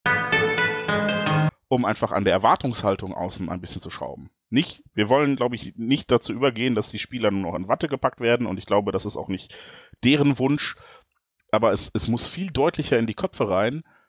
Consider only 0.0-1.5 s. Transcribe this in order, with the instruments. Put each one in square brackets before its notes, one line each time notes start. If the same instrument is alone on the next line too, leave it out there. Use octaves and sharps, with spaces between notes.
[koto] B3
A4
B4
G#3
C5
D#3